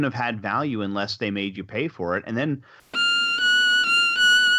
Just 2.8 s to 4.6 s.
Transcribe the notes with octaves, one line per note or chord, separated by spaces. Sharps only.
F6
F#6
F6
F#6